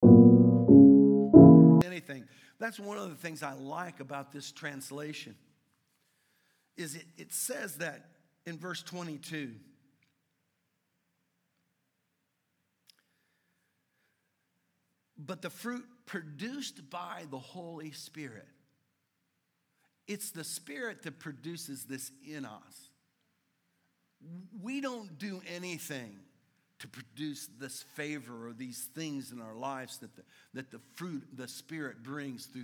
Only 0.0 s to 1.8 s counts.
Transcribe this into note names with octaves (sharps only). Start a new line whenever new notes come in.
A#2 F#3 B3 F#4
C#3 G#3 C#4
C#3 E3 A#3 E4